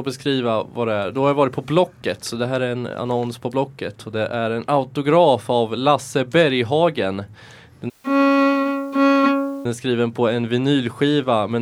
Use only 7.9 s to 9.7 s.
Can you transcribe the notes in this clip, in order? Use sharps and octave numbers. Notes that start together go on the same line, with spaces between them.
C#4
C#4